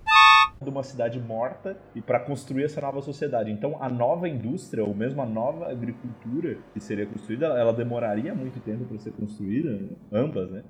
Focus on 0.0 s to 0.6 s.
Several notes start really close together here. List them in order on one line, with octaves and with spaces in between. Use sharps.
A5 D#6 C#6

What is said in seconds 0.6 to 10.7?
de uma cidade morta e para construir essa nova sociedade. Então, a nova indústria, ou mesmo a nova agricultura que seria construída, ela demoraria muito tempo para ser construída, ambas, né?